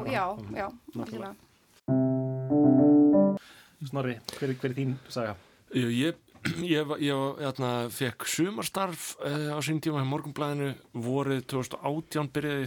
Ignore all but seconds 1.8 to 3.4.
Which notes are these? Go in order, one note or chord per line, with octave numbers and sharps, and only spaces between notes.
C3
D3
C3
D3
G3